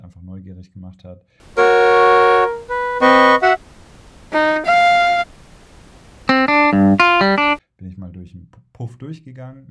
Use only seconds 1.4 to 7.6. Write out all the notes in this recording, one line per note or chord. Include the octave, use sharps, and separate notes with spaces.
F#4 A#4 C#5
B4
C4 B4 D#5 C#6
F#4 E5 F#5
D#4
F5
C4
D4
G2
F4
G3
D4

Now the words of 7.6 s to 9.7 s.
bin ich mal durch einen Puff durchgegangen.